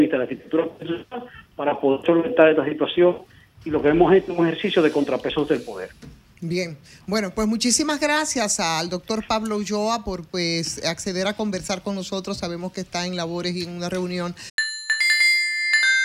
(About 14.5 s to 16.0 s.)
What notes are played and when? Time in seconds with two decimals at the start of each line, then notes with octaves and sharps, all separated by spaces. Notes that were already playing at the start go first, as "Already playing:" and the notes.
14.58 A6
14.90 A6
15.01 C7
15.10 A6
15.20 C7
15.73 A6
15.83 G6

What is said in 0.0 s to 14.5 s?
vista de la arquitectura para poder solventar esta situación y lo que hemos hecho es un ejercicio de contrapesos del poder. Bien, bueno, pues muchísimas gracias al doctor Pablo Ulloa por pues acceder a conversar con nosotros. Sabemos que está en labores y en una reunión